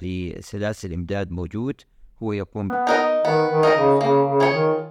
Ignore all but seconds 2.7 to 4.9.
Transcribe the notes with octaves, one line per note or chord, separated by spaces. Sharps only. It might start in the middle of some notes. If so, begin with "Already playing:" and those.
Already playing: B3
D#4 A#4 D#5
D#3 B3
D#3
D#4 A#4 D#5
C#3
C#3 A#3
C#3
F4 G#4 C#5
D#3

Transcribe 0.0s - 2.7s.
لسلاسل إمداد موجود هو يقوم